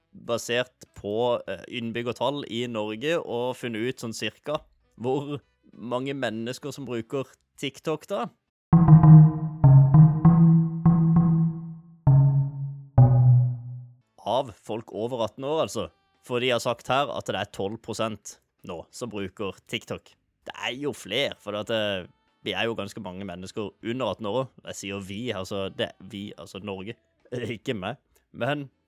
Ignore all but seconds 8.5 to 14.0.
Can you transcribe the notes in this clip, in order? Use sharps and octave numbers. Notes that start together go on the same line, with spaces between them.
E3
D#3
D#3
C#3
D#3
E3
E3
E3
C#3
B2